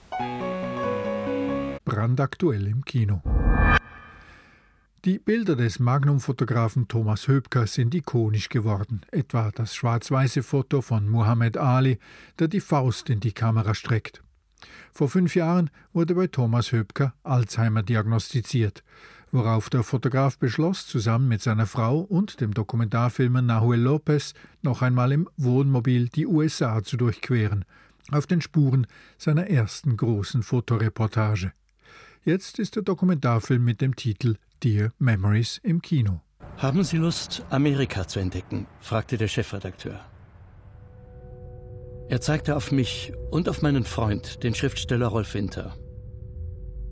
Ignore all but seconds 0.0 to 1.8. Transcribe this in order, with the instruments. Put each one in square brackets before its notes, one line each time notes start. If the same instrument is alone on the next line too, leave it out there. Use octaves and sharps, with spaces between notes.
[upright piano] F#5
[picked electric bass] B2 [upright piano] G#5
[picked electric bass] F#3 [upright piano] C#5
[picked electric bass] B2 [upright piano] C#5
[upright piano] C#5
[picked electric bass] G#2 [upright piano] B4
[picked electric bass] G#2 [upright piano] C#5
[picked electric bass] C#4 [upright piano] B4
[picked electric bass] C#2 [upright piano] C#5